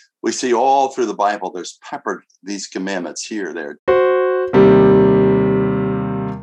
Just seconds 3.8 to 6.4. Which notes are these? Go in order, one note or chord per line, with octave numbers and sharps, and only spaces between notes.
F#4 C5
D#2 C3 G3